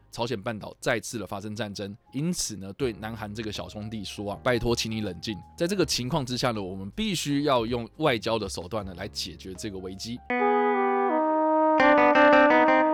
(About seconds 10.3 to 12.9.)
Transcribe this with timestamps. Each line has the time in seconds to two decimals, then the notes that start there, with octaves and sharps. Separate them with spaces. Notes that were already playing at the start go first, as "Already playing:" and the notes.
Already playing: B3
10.41 G#4
10.75 G4
11.10 D#4
11.80 C4 D4
11.98 B3
12.15 C4 D4
12.33 C4
12.50 B3 D#4
12.68 C4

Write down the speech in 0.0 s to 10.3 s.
朝鲜半岛再次的发生战争，因此呢，对南韩这个小兄弟说啊，拜托，请你冷静。在这个情况之下呢，我们必须要用外交的手段呢来解决这个危机。